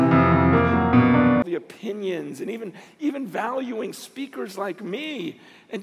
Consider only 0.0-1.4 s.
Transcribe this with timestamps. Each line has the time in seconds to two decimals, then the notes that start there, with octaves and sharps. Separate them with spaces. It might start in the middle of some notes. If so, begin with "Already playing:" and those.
Already playing: C3 E3
0.11 F2
0.32 F2
0.53 A#3
0.73 F#3
0.93 B2
1.14 D4